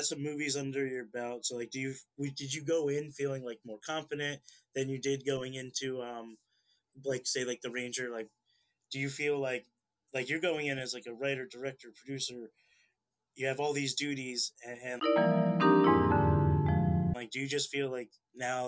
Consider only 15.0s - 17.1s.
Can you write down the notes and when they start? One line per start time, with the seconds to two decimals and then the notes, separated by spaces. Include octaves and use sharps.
15.01 D#4 E4 A#4 D5
15.16 E3 F3 G3 A#3
15.60 C4 D4 D#4 G4 A#4 A#5
15.84 E2 G#2 A#3 E4
16.11 F2 D3
16.66 F3 G#3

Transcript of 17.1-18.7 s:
like do you just feel like now